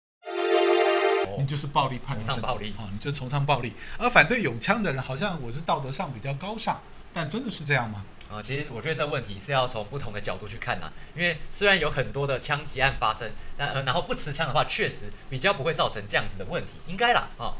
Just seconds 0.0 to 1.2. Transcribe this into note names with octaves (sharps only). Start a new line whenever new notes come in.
F4 G4 A4 D#5 F5